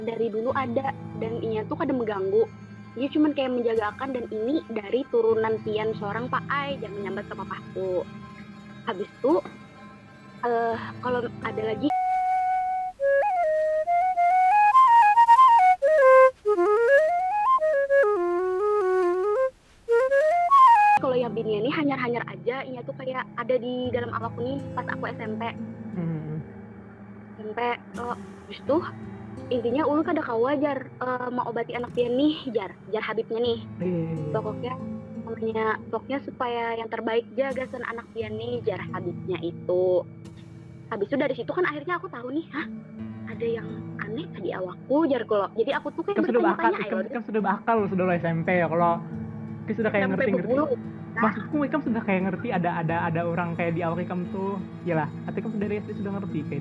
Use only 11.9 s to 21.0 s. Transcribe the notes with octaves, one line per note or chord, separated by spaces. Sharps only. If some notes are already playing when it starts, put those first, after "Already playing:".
Already playing: F#5
C#5
G#5
F#5
F5
D#5
F5
F#5
F5
F#5
G#5
C6
A#5
G#5
A#5
A#5
C6
A#5
F#5
C#5
D#5
C#5
C5
G#4
F4
G#4
A#4
C#5
D#5
F5
F#5
G#5
C6
D#5
C#5
C#5
G#4
F4
F#4
G#4
F#4
F4
F#4
G#4
C5
A#4
C5
C#5
D#5
F5
C#6
C6
A#5
G#5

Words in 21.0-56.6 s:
kalau yang bini ini hanyar-hanyar aja. Ini tuh kayak ada di dalam awakku nih pas aku SMP Hmm. SMP oh, habis itu intinya ulu kada kau wajar eh, mau obati anak pian nih jar. Jar habibnya nih. Eh, pokoknya pokoknya pokoknya supaya yang terbaik jaga sen anak pian nih jar habibnya itu. Habis itu dari situ kan akhirnya aku tahu nih hah? Ada yang aneh di awakku jar kalau jadi aku tuh kayak Ikam sudah bakal, ayo Ikam sudah bakal sudah SMP ya kalau Ikam sudah kayak ngerti-ngerti. Maksudku Ikam sudah kayak ngerti ada ada ada orang kayak di awal Ikam tuh, iyalah. Atau Ikam dari SD sudah ngerti kayak